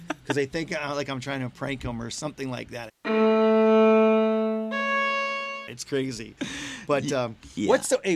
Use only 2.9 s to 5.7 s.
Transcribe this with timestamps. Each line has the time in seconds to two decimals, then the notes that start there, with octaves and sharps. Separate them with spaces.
3.05 A3
4.71 C#5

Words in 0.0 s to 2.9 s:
because they think uh, like I'm trying to prank them or something like that.